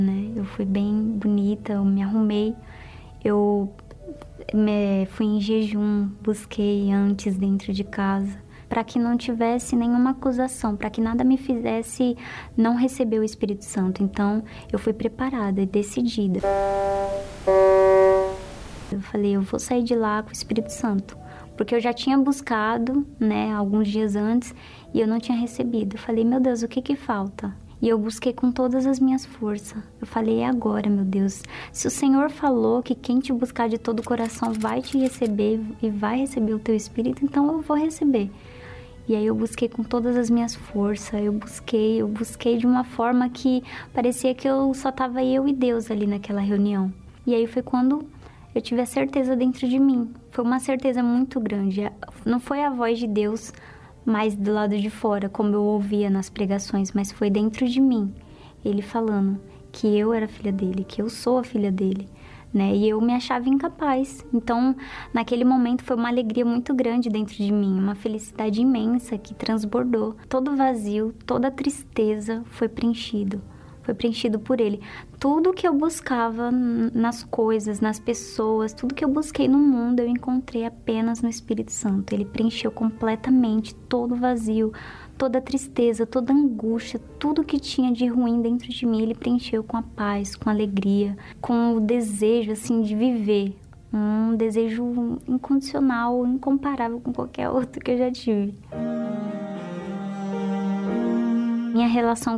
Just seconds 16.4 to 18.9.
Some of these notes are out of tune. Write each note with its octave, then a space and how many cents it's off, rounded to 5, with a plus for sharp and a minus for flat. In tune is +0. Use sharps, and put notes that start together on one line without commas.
G3 +10
G3 -45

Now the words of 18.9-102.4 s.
Eu falei, eu vou sair de lá com o Espírito Santo, porque eu já tinha buscado, né, alguns dias antes e eu não tinha recebido. Eu falei, meu Deus, o que que falta? E eu busquei com todas as minhas forças. Eu falei, é agora, meu Deus. Se o Senhor falou que quem te buscar de todo o coração vai te receber e vai receber o teu espírito, então eu vou receber. E aí eu busquei com todas as minhas forças, eu busquei, eu busquei de uma forma que parecia que eu só tava eu e Deus ali naquela reunião. E aí foi quando eu tive a certeza dentro de mim. Foi uma certeza muito grande. Não foi a voz de Deus mais do lado de fora, como eu ouvia nas pregações, mas foi dentro de mim. Ele falando que eu era filha dele, que eu sou a filha dele né? E eu me achava incapaz. Então, naquele momento foi uma alegria muito grande dentro de mim, uma felicidade imensa que transbordou. Todo vazio, toda tristeza foi preenchido. Foi preenchido por ele. Tudo que eu buscava nas coisas, nas pessoas, tudo que eu busquei no mundo, eu encontrei apenas no Espírito Santo. Ele preencheu completamente todo o vazio, toda a tristeza, toda a angústia, tudo que tinha de ruim dentro de mim, ele preencheu com a paz, com a alegria, com o desejo assim de viver, um desejo incondicional, incomparável com qualquer outro que eu já tive. Minha relação